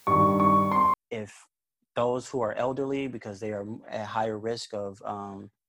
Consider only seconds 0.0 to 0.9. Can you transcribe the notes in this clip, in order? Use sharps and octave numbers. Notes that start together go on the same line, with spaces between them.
G2 D#3 C#6
C#6
C6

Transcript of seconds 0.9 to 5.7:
if those who are elderly because they are at higher risk of um,